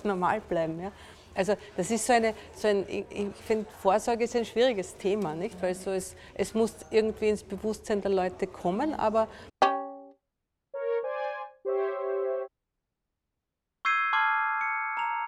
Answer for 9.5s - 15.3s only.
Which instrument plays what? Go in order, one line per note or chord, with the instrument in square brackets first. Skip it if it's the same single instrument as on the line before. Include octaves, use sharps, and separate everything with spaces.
[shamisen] C#4 G4
[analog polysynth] A#4 C#5
C5 D5 G#5
G4 C5 C#5 E5
[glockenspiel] C#6 E6 G6 G#6 C7 D#7
A5 C6 D6 F6 G#6 C7
C#7
A#5 F7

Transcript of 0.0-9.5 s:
normal bleiben. Ja? Also das ist so, eine, so ein, ich finde, Vorsorge ist ein schwieriges Thema, nicht? Weil so es, es muss irgendwie ins Bewusstsein der Leute kommen, aber,